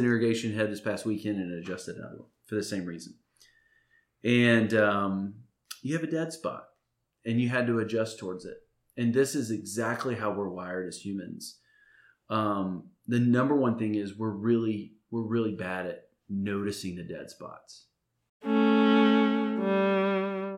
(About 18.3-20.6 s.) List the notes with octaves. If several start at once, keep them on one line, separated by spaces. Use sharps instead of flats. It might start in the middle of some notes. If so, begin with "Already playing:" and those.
A3 C#4
G3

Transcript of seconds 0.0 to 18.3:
irrigation head this past weekend and adjusted another one for the same reason. And um, you have a dead spot, and you had to adjust towards it. And this is exactly how we're wired as humans. Um, the number one thing is we're really we're really bad at noticing the dead spots.